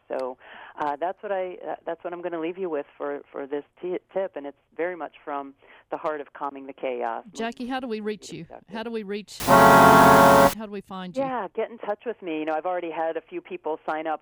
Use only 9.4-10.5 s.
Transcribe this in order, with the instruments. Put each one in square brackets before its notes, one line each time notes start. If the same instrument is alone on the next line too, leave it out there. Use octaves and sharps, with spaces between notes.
[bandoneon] F2 C#3 F#3 A3 C#4